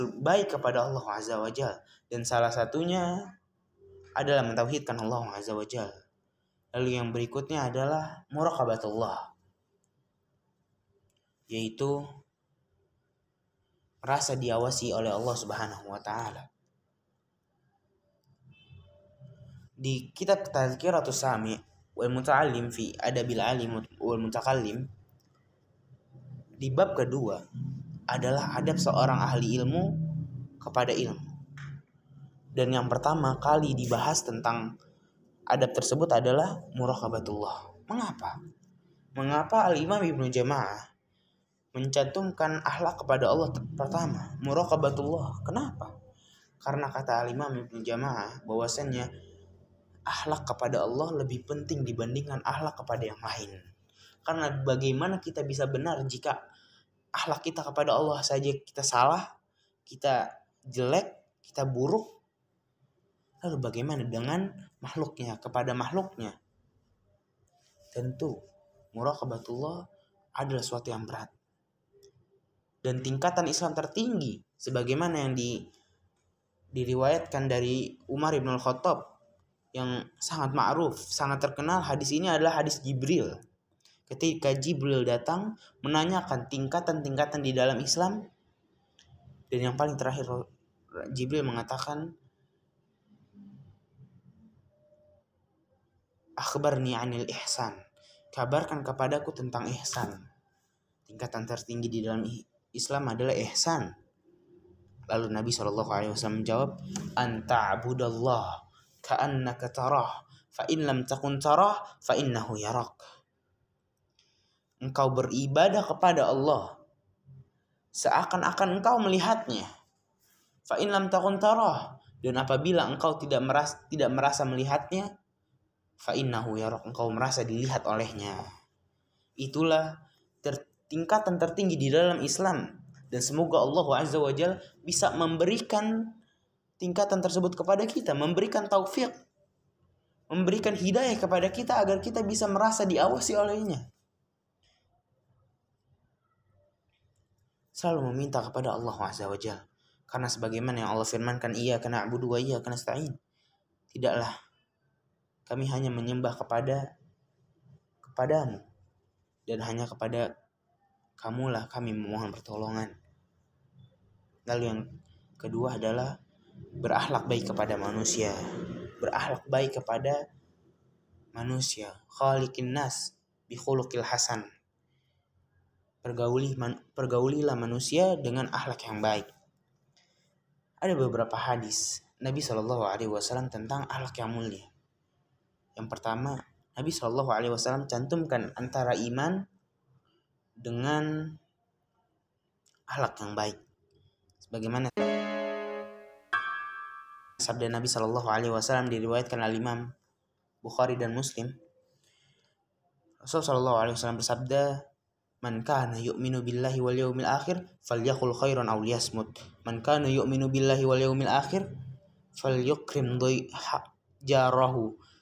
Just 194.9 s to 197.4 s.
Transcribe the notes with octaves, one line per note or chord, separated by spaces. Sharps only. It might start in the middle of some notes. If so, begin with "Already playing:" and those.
G#3 D4 C#5 E5
C#6 D6 E6 G6 G#6